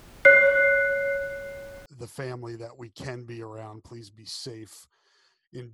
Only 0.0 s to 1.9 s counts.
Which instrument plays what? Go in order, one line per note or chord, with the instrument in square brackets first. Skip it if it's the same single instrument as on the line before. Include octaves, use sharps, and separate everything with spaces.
[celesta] C#5 F#6 C7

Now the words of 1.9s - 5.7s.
the family that we can be around. Please be safe in